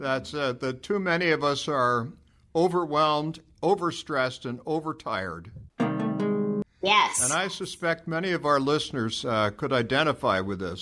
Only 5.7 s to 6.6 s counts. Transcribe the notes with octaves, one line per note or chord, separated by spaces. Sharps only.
C3 D#3 G3 A#3
A3
G#3